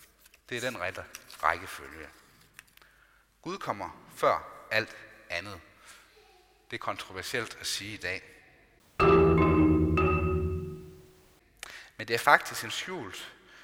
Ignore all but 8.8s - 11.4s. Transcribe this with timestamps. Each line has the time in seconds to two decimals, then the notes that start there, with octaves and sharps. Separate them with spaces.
9.00 F1 D#2 E3 F#4 G4 D6
9.38 D#4 F#4
9.97 F#4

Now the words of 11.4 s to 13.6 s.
Men det er faktisk en skjult,